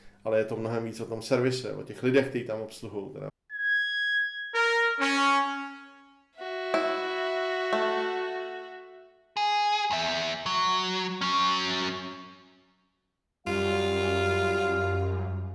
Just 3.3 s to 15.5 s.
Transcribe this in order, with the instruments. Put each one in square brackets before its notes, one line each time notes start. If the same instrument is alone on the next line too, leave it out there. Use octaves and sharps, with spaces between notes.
[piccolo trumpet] G#6
[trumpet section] A#4
C#4
[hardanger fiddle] F#4 E5
[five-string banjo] E4
A3
[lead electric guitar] G#4
E2 E5
F#3
F#3 C#4
[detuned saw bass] F#2 [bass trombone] G3 [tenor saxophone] F4 [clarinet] F5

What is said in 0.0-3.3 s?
ale je to mnohem víc o tom servise, o těch lidech, kteří tam obsluhují, teda